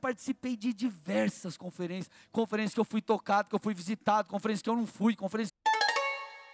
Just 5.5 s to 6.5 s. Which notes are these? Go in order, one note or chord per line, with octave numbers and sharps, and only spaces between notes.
A5
A4
G#5
A#5
C#5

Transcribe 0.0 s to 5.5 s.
participei de diversas conferências, conferências que eu fui tocado, que eu fui visitado, conferências que eu não fui, conferências